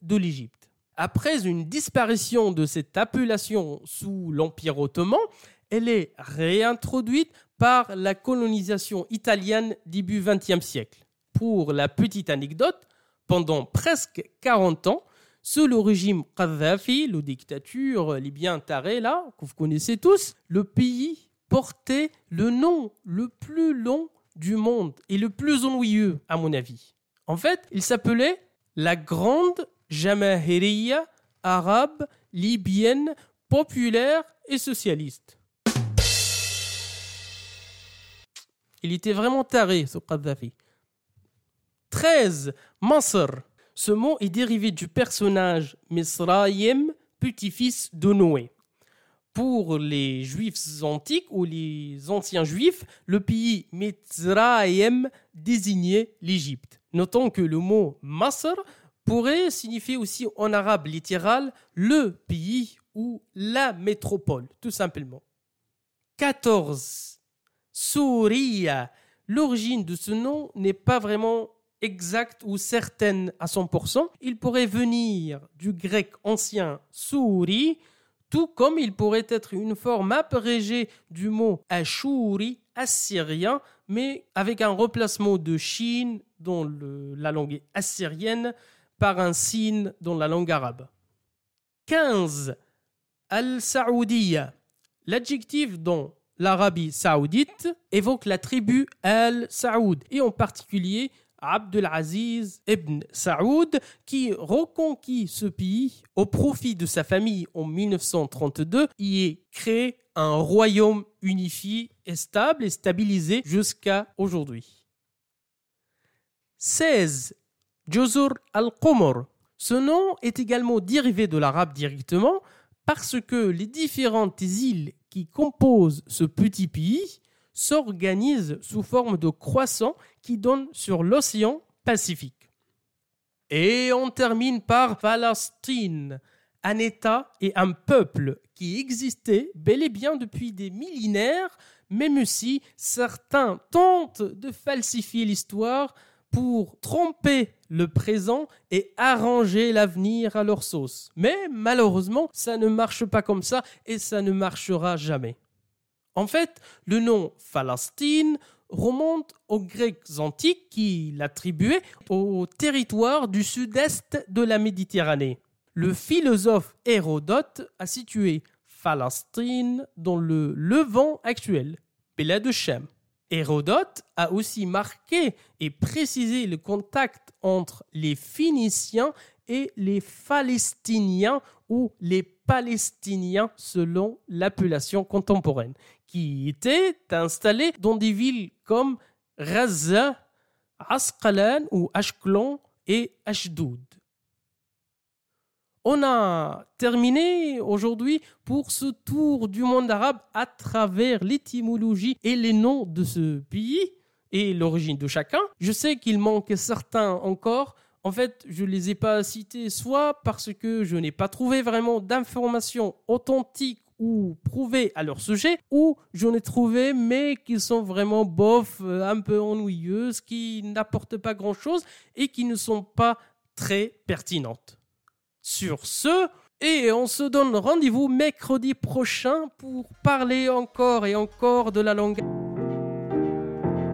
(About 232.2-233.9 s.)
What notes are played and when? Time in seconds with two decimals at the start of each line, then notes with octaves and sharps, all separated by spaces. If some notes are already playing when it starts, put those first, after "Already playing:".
Already playing: D2 C3 F3
232.56 C3 F3 A#3
233.10 D#2 D#3 A#3 D#4 G4
233.63 F2 C3 F3 A#3 D#4